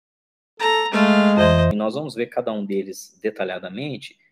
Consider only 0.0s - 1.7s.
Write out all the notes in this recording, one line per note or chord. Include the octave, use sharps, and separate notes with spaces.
A4 A#5
G#3 A3 F5
F2 E3 C5 D#5